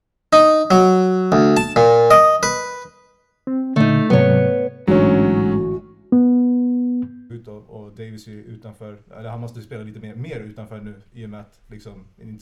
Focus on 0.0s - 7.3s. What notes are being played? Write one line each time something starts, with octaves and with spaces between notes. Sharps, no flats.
D#4
F#3
D2
A5
A#2
D#5
B4
C4
A#2 D3 A3 D#4
G#2 C3 F#3 B3 C#5
A1 G#2 D3 F#3 C#4 F#4 C#5
B3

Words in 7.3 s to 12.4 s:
ut och, och Davis är ju utanför. Eller han måste spela lite mer, mer utanför nu i och med att liksom, inte